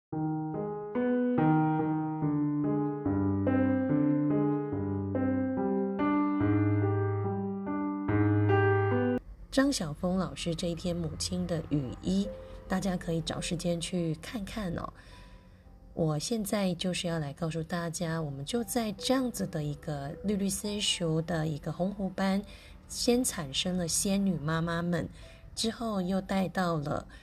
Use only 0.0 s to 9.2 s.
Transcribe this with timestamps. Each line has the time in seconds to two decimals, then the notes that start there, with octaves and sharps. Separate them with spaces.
0.12 D#3
0.54 G#3
0.95 B3
1.38 D#3
1.79 D#3
2.22 D3
2.64 G#3
3.05 G2
3.47 C4
3.89 D3
4.30 G#3
4.72 G2
5.15 C4
5.57 G3
5.99 D4
6.40 G#2
6.82 G4
7.24 G3
7.66 D4
8.08 G#2
8.49 G4
8.91 B3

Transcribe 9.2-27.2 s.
张晓峰老师这一篇母亲的雨衣，大家可以找时间去看看哦。我现在就是要来告诉大家，我们就在这样子的一个绿绿森熟的一个红湖班，先产生了仙女妈妈们，之后又带到了